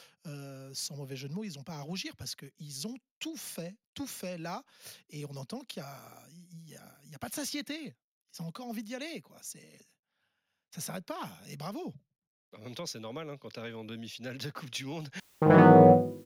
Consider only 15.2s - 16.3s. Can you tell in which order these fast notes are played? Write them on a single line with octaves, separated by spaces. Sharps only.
D#3 G#2 E3 F#3 B3